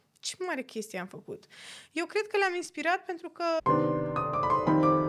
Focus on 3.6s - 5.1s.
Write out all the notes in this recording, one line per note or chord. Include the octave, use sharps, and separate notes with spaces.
C3 D#3 B3 D4 C6
D#6
D6
B5
C6
F2 D#3 G3 C4 D#4 B5
D6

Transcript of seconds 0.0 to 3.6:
ce mare chestie am făcut. Eu cred că le-am inspirat pentru că